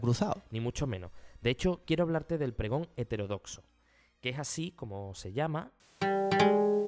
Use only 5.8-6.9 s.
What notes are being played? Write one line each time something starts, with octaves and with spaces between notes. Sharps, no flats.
G3
G3
G#3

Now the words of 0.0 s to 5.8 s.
cruzado. Ni mucho menos. De hecho, quiero hablarte del pregón heterodoxo, que es así como se llama